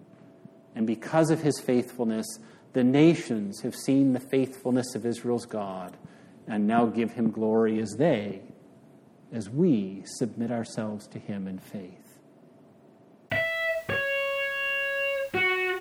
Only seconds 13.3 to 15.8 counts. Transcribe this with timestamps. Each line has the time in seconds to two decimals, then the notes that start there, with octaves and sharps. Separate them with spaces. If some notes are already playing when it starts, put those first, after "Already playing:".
13.32 E5
13.90 C#5
15.34 F#4